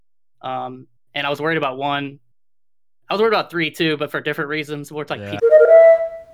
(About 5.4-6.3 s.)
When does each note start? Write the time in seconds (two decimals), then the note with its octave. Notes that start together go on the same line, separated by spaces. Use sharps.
5.42 A#4
5.51 D#5
5.59 A#4
5.68 E5